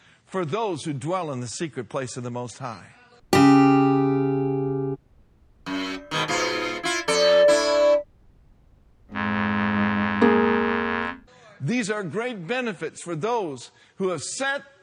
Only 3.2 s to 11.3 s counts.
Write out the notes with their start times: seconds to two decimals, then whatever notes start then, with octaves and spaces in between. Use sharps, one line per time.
3.33 C#3 G4
5.66 F#2
6.11 G#2 B2 D#3
6.28 G#2 B2 F4
6.83 E4 F4
7.08 F2 A4 D5
7.48 A2 D4 E4
9.14 F2 G#2
10.21 A#3 G#4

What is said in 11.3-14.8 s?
These are great benefits for those who have set